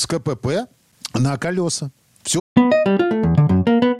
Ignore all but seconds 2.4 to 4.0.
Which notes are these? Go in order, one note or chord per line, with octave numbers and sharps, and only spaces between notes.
B3
D#5
G3
F4
A3
E2
D3
F#2
A#3
B3